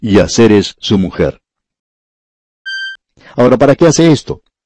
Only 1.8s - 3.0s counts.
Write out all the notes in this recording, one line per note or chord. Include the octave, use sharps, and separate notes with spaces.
G6